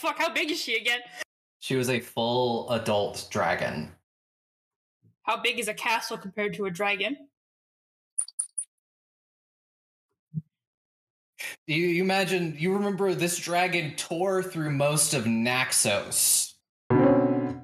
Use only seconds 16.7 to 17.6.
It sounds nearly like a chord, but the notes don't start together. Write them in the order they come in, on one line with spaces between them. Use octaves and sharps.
B2 D3 C4 C#4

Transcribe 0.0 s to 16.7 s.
fuck, how big is she again? She was a full adult dragon. How big is a castle compared to a dragon? You, you imagine, you remember this dragon tore through most of Naxos.